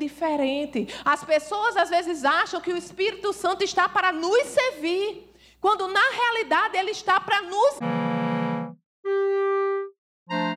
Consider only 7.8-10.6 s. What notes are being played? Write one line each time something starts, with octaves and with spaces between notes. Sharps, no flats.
C#3 E3 F3 G3 A#3
G4
F3 A3 D4 C5 A#5